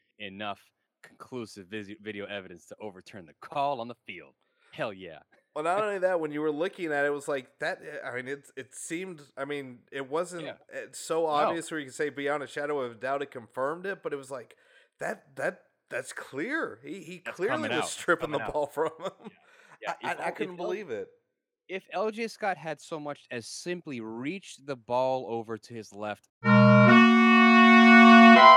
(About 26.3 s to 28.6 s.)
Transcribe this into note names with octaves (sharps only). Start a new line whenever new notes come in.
B2 G#3 A#4
A#3 F#4
B4 E5 F5 G5 B5 C6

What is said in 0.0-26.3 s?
enough conclusive video evidence to overturn the call on the field. Hell yeah. Well, not only that, when you were looking at it, it was like that. Eh, I mean, it it seemed. I mean, it wasn't yeah. it's so obvious no. where you could say beyond a shadow of a doubt it confirmed it, but it was like that. That that's clear. He he that's clearly was out. stripping coming the ball from him. Yeah. Yeah. I, I, I, couldn't believe it. If LJ Scott had so much as simply reached the ball over to his left